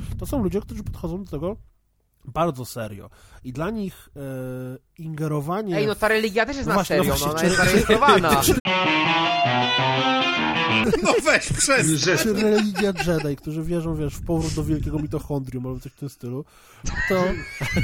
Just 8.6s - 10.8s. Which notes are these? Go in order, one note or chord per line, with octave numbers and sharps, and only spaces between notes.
F#3
D#3
E3
F5
B2
B4
C3
C4
F4
D#2
E3
A2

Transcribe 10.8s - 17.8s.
No weź, przez. Że, czy religia Jedi, którzy wierzą, wiesz, w powrót do wielkiego mitochondrium albo coś w tym stylu, to